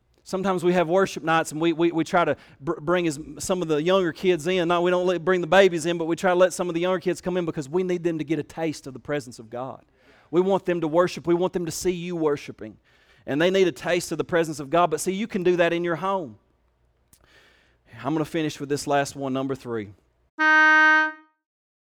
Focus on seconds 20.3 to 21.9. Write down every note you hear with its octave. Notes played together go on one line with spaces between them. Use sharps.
D#4